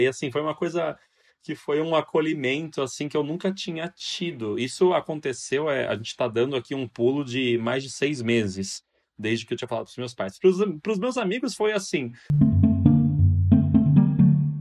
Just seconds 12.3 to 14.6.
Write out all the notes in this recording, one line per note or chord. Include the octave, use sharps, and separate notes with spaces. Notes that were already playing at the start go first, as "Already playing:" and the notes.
Already playing: D3
A3 C4
F#2
A3 C4
D3 A#3 D4
F#2
D3 A3 C4
A3 C4
D3
G3 A#3
D3 F#3 A3